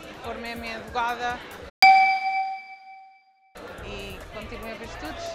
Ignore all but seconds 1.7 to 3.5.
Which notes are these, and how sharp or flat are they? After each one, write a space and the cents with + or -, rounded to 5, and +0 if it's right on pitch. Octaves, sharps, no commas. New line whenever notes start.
G5 -35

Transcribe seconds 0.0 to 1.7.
formei-me advogada